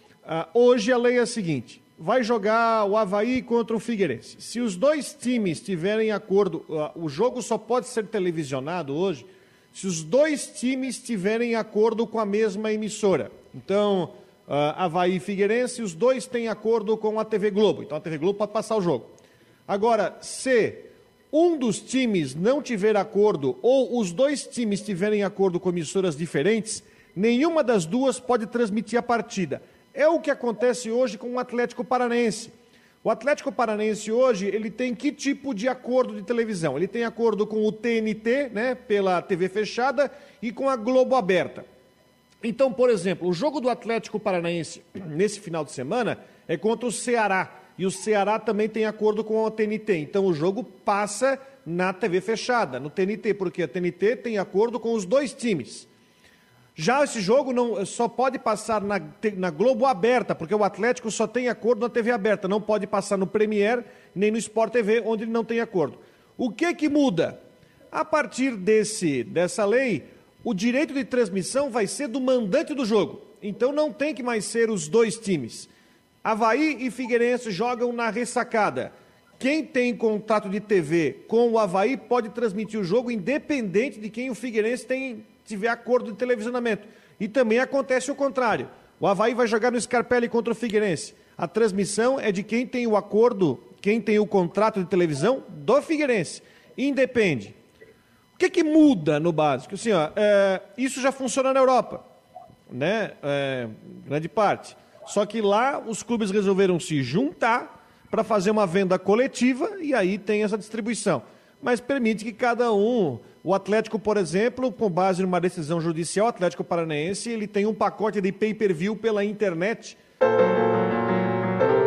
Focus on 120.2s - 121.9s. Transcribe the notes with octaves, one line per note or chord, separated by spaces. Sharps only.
A#2 A4 C5
F#3 A4 C5
A#2
F#3
A#2
F#3
A#2
F#3
C3 A4 C5
G4 A#4